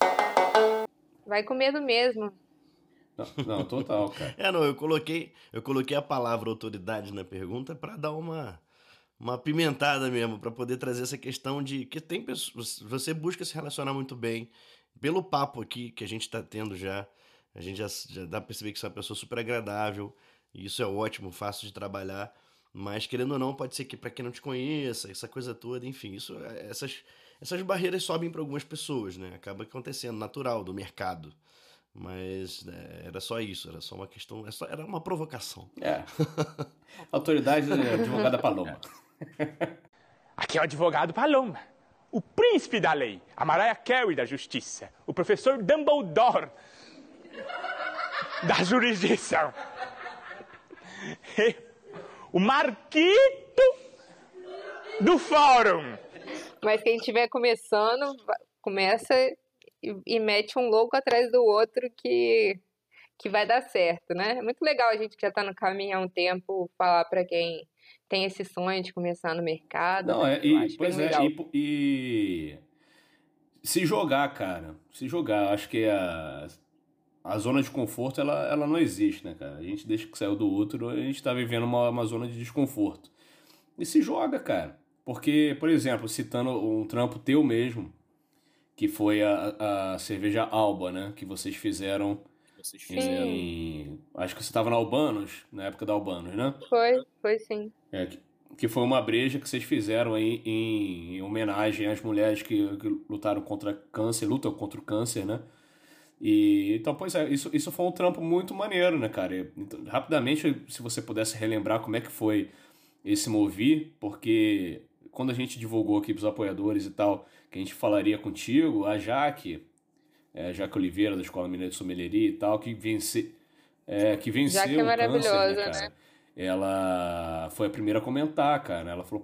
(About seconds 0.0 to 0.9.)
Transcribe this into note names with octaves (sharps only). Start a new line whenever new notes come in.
F#3
G#3
F#3
A3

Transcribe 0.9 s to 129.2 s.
Vai com medo mesmo. Não, não, total, cara. é, não, eu coloquei, eu coloquei a palavra autoridade na pergunta para dar uma uma pimentada mesmo para poder trazer essa questão de que tem pessoas, você busca se relacionar muito bem pelo papo aqui que a gente está tendo já, a gente já, já dá para perceber que você é uma pessoa super agradável e isso é ótimo, fácil de trabalhar, mas querendo ou não pode ser que para quem não te conheça essa coisa toda, enfim, isso essas essas barreiras sobem para algumas pessoas, né? Acaba acontecendo natural do mercado. Mas é, era só isso, era só uma questão, era uma provocação. É. Autoridade advogada Paloma. Aqui é o advogado Paloma, o príncipe da lei, a Mariah Carey da justiça, o professor Dumbledore da jurisdição, o Marquito do fórum. Mas quem estiver começando, começa e, e mete um louco atrás do outro que que vai dar certo, né? É muito legal a gente que já está no caminho há um tempo falar para quem tem esse sonho de começar no mercado. Não, né? é, e, pois é, e, e, se jogar, cara, se jogar, acho que a, a zona de conforto, ela, ela não existe, né, cara? A gente, desde que saiu do útero, a gente tá vivendo uma, uma zona de desconforto. E se joga, cara. Porque, por exemplo, citando um trampo teu mesmo, que foi a, a cerveja Alba, né, que vocês fizeram... Vocês fizeram. Em, acho que você estava na Albanos, na época da Albanos, né? Foi, foi sim. É, que, que foi uma breja que vocês fizeram aí em, em homenagem às mulheres que, que, lutaram contra câncer, lutam contra o câncer, né? E então, pois é, isso, isso foi um trampo muito maneiro, né, cara? E, então, rapidamente, se você pudesse relembrar como é que foi esse Movi, porque quando a gente divulgou aqui pros apoiadores e tal, que a gente falaria contigo, a Jaque, é, Jaque Oliveira, da Escola Mineira de Sommelieria e tal, que, vence, é, que venceu Jaque é maravilhosa, o câncer, né, né? ela foi a primeira a comentar, cara. Ela falou,